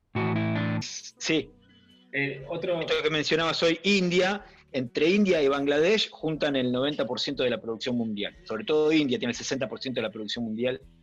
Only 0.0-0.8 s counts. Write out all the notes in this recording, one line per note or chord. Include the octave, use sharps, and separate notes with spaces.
A2 E3 F#4
E4
D4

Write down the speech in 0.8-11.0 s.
Sí, otro, esto que mencionabas hoy, India, entre India y Bangladesh juntan el 90% de la producción mundial. Sobre todo India tiene el 60% de la producción mundial